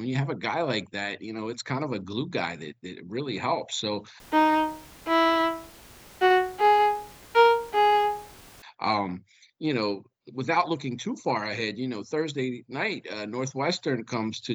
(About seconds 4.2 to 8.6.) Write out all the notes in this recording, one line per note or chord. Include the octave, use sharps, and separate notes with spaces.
D#4
E4
F#4
G#4
A#4
G#4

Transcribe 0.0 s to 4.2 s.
When you have a guy like that, you know, it's kind of a glue guy that, that really helps. So,